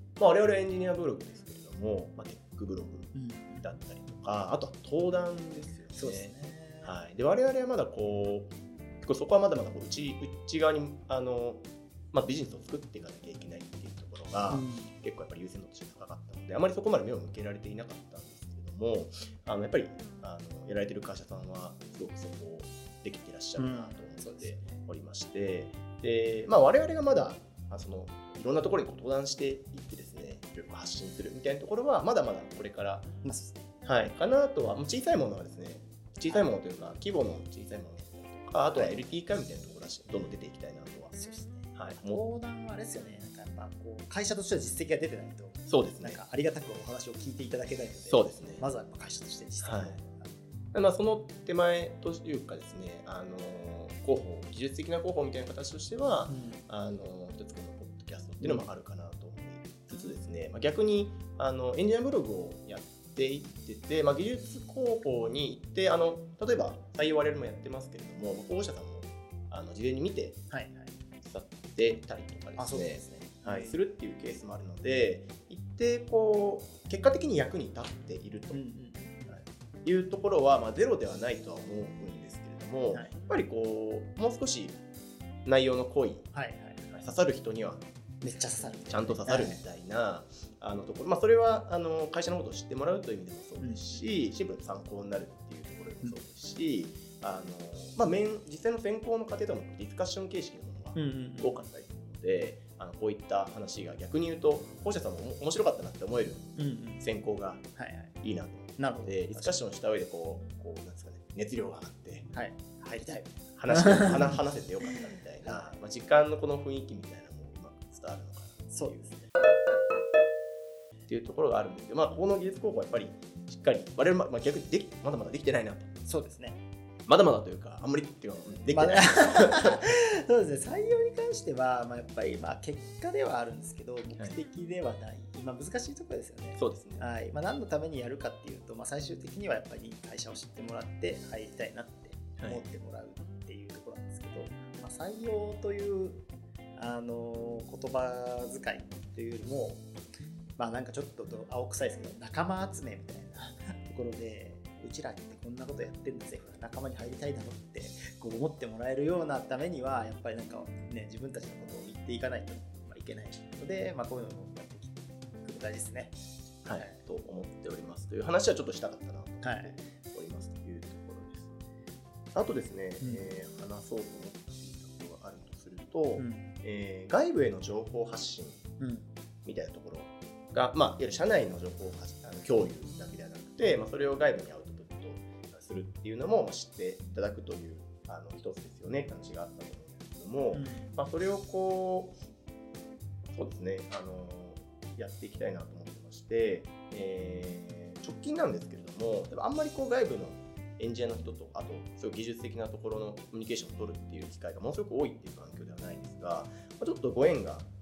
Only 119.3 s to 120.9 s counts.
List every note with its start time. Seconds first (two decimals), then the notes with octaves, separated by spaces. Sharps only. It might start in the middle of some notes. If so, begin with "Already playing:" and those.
119.35 C5
119.43 A#4 D#5
119.67 C5
119.90 A#4
120.14 A#4 D#5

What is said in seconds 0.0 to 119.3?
まあ、我々はエンジニアブログですけれども、まあ、テックブログうんだったりとかあとは登壇ですよね。そうですね。はい、で我々はまだこう結構そこはまだまだこう内内側にあの、まあ、ビジネスを作っていかなきゃいけないっていうところが、うん結構やっぱり優先度として高かったのであまりそこまで目を向けられていなかったんもあのやっぱりあのやられてる会社さんはすごくそこをできていらっしゃるなと思っておりまして、でまあ、我々がまだあそのいろんなところにこう登壇していってですねよく発信するみたいなところはまだまだこれからはい、かなとは、小さいものはですね、小さいものというか、規模の小さいもの とか、あとは LT 化みたいなところだし、どんどん出ていきたいなとはそうですね。はい、登壇はあれですよね、なんかやっぱこう会社としては実績が出てないと、そうですね。なんかありがたくお話を聞いていただけないので、そうですね。まずは会社として実績を、はい。まあ、その手前というかですね、あの広報技術的な広報みたいな形としては、うん。あの一つこのポッドキャストっていうのもあるかなと思いつつですね、まあ、逆にあのエンジニアブログをやっていってて、まあ、技術広報に行ってあの例えば採用我々もやってますけれども候補者さんもあの事前に見てはいはい。使ってたりとかですね。はい、するっていうケースもあるので一定こう結果的に役に立っていると。うんうん。い。うところは、まあ、ゼロではないとは思うんですけれども、はい。やっぱりこうもう少し内容の濃いはいはい。刺さる人にはめっちゃ刺さる。ちゃんと刺さるみたいな、あのところ、まあ、それはあの会社のことを知ってもらうという意味でもそうですし、シンプルに参考になるっていうところでもそうですし、あのまあ、面実際の選考の過程でもディスカッション形式のものがうんうんうん。多かったりするので、あのこういった話が逆に言うと候補者さんもお面白かったなって思える選考がはいはい。なとなるほど。思ってディスカッションした上でこうこうなんですかね熱量が上がってはい。入りたい。話 話話せてよかったみたいな、まあ、時間のこの雰囲気みたいなのもうまく伝わるのかなそうですね。